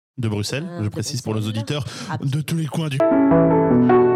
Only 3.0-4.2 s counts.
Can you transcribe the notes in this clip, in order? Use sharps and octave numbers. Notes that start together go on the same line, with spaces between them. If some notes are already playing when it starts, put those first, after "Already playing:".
Already playing: E4 A4
C#4
E3
A4
B2
F#4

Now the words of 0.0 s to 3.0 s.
De Bruxelles, Ah, je de précise pour nos auditeurs, Ah, de tous les coins du